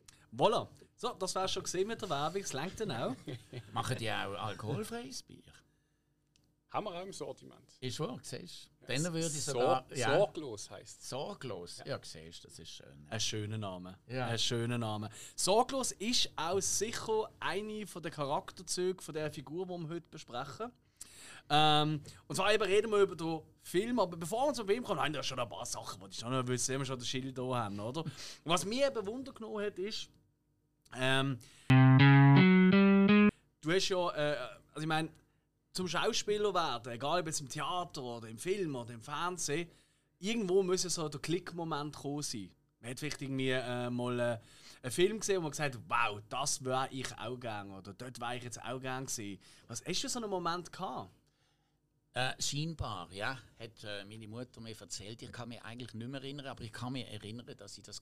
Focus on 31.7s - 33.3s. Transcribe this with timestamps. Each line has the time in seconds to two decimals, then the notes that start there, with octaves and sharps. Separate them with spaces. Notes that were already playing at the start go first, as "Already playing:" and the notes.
Already playing: C3
32.00 C#3
32.36 F#3
32.73 G3
33.09 G#3